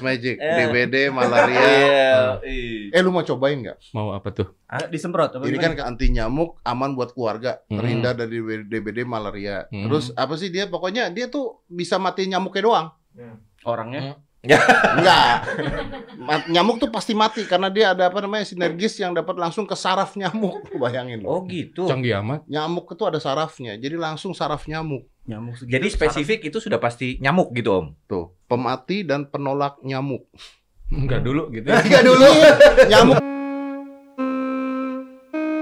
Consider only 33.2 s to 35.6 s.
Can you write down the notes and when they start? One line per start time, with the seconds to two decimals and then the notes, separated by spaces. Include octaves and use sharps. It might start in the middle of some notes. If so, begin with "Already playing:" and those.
Already playing: C#4
34.19 C4
35.34 D#4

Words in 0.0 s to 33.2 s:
magic, Eh. DBD, malaria. Iya. Eh, lu mau cobain nggak? Mau apa tuh? Disemprot apa Ini kan anti nyamuk, aman buat keluarga, Hmm. terhindar dari DBD, malaria. Hmm. Terus apa sih dia? Pokoknya dia tuh bisa mati nyamuknya doang. orangnya. Enggak. Nyamuk tuh pasti mati karena dia ada apa namanya sinergis yang dapat langsung ke saraf nyamuk. Bayangin Oh gitu. Canggih amat. Nyamuk itu ada sarafnya, jadi langsung saraf nyamuk. Nyamuk. Jadi spesifik itu sudah pasti nyamuk gitu, Om. Tuh, pemati dan penolak nyamuk. Enggak dulu gitu. Enggak dulu. Nyamuk